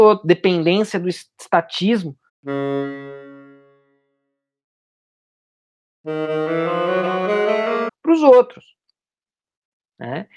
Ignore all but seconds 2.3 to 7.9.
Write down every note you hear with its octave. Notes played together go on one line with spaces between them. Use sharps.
C#3
D#3
D#3
E3
F3
F#3
F3
F#3
G#3
A3
A#3